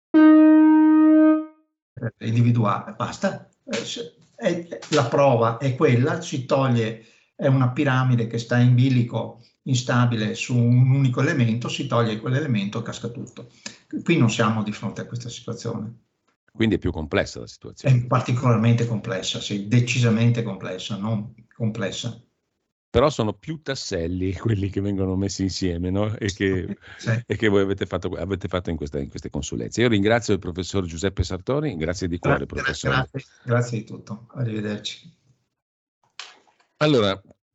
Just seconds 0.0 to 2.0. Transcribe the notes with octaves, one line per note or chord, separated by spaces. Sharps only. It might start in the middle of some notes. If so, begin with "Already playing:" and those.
D#4